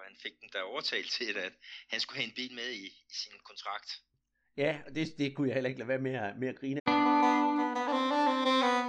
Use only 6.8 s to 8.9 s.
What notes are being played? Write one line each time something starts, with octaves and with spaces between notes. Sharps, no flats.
B3 D4
B3
B3
B3
B3
D4
C4
D4
C4
C4
B3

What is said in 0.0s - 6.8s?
Han fik den der overtalt til, at han skulle have en bil med i, i sin kontrakt. Ja, og det, det kunne jeg heller ikke lade være med at, med at grine,